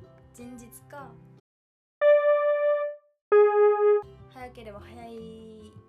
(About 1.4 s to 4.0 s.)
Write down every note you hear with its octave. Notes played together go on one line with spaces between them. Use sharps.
D5
G#4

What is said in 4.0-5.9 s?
早ければ早い